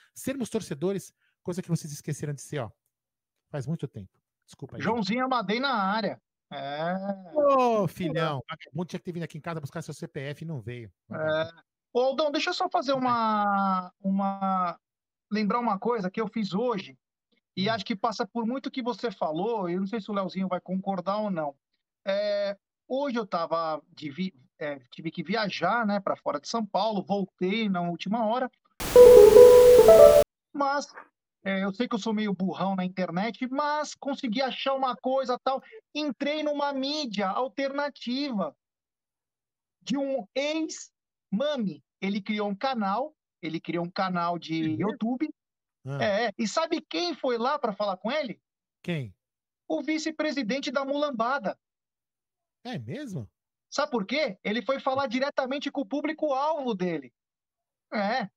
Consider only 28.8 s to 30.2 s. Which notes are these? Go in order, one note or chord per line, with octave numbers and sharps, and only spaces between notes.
B4
A4
G#4
A4
B4
A4
E5
D5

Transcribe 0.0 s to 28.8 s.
sermos torcedores, coisa que vocês esqueceram de ser, ó. Faz muito tempo. Desculpa aí. Joãozinho Amadei na área. É. Ô, filhão, vagabundo tinha que ter vindo aqui em casa buscar seu CPF e não veio. É. Ô, Aldão, deixa eu só fazer uma, uma. Lembrar uma coisa que eu fiz hoje, e acho que passa por muito que você falou, eu não sei se o Leozinho vai concordar ou não. É, hoje eu tava vi, é, tive que viajar né, para fora de São Paulo, voltei na última hora,